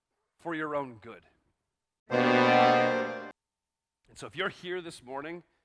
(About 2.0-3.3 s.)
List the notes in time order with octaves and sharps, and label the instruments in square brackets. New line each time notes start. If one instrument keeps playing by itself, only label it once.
[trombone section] B2 [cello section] A3 D4 G4 [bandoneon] A#3 C5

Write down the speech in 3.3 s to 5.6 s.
And so if you're here this morning,